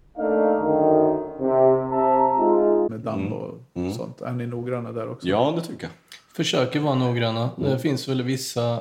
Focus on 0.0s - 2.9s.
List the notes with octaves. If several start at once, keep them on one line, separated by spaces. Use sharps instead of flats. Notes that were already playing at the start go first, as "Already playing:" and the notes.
A3 A#3 D4 D#4 D5 F5
F#2 D3 D#3
C3
C3 E5 A5 A#5
G#3 D#4 F4